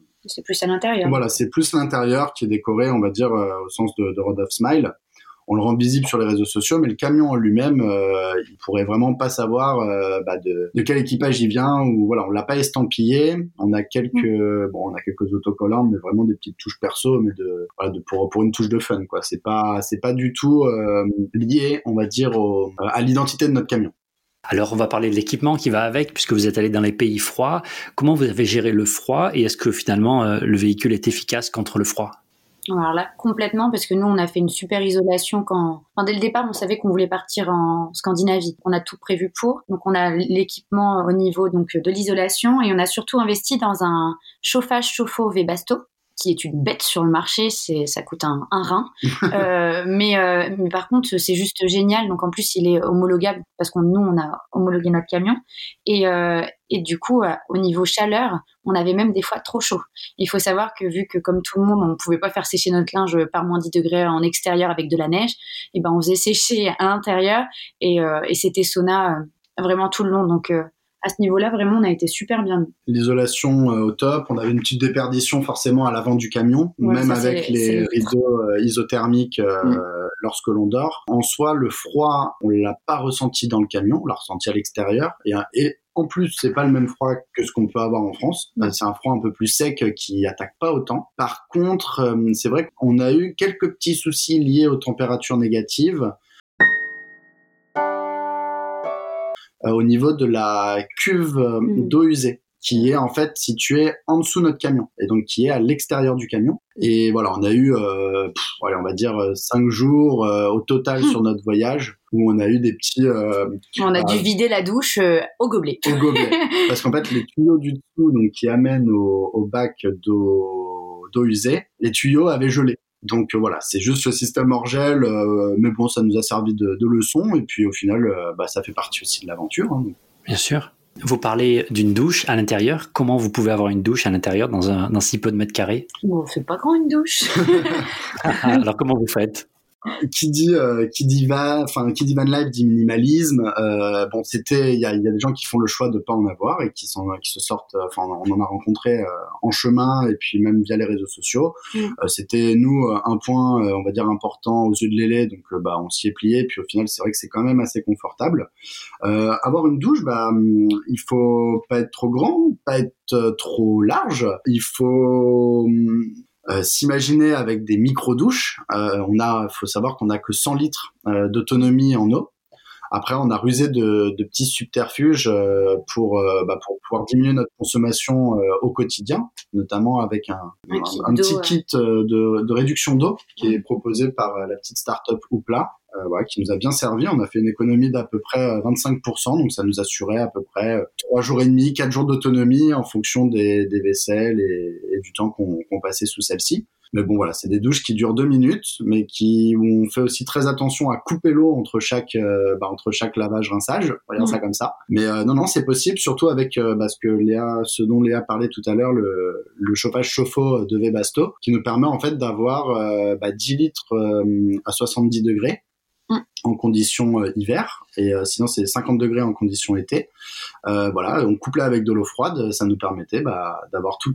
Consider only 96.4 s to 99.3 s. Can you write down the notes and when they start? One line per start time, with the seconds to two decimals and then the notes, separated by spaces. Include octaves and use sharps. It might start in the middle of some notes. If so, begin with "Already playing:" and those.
96.60 A#6
97.75 G3 D4 F#5
98.84 C#5 E5 D6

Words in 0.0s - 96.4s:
C'est plus à l'intérieur. Voilà, c'est plus l'intérieur qui est décoré, on va dire, euh, au sens de, de Road of Smile on le rend visible sur les réseaux sociaux, mais le camion en lui-même, euh, il pourrait vraiment pas savoir euh, bah, de, de, quel équipage il vient ou voilà, on l'a pas estampillé. On a quelques mm. bon, on a quelques autocollants, mais vraiment des petites touches perso, mais de, voilà, de pour pour une touche de fun quoi. C'est pas c'est pas du tout euh, lié, on va dire, au, à l'identité de notre camion. Alors, on va parler de l'équipement qui va avec, puisque vous êtes allé dans les pays froids. Comment vous avez géré le froid et est-ce que finalement euh, le véhicule est efficace contre le froid? Alors là, complètement, parce que nous, on a fait une super isolation quand, dès le départ, on savait qu'on voulait partir en Scandinavie. On a tout prévu pour. Donc, on a l'équipement au niveau donc de l'isolation et on a surtout investi dans un chauffage chauffe-eau Webasto qui est une bête sur le marché, c'est ça coûte un, un rein. euh, mais, euh, mais par contre, c'est juste génial. Donc en plus, il est homologable parce qu'on nous on a homologué notre camion et euh, et du coup, euh, au niveau chaleur, on avait même des fois trop chaud. Il faut savoir que vu que comme tout le monde, on pouvait pas faire sécher notre linge par moins 10 degrés en extérieur avec de la neige, et ben on faisait sécher à l'intérieur et, euh, et c'était sauna vraiment tout le long. Donc à ce niveau-là, vraiment, on a été super bien. L'isolation euh, au top, on avait une petite déperdition forcément à l'avant du camion, même avec les rideaux euh, isothermiques euh, mm. lorsque l'on dort. En soi, le froid, on l'a pas ressenti dans le camion, on l'a ressenti à l'extérieur. Et, et en plus, c'est pas le même froid que ce qu'on peut avoir en France. Mm. C'est un froid un peu plus sec qui attaque pas autant. Par contre, c'est vrai qu'on a eu quelques petits soucis liés aux températures négatives